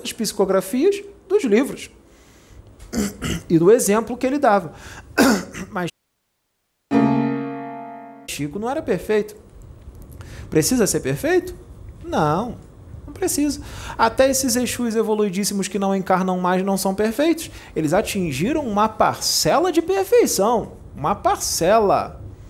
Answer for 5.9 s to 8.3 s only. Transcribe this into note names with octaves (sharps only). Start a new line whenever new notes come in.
C#3 A3 A#3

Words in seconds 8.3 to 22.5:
Chico não era perfeito. Precisa ser perfeito? Não, não precisa. Até esses Exus evoluidíssimos que não encarnam mais não são perfeitos. Eles atingiram uma parcela de perfeição. Uma parcela.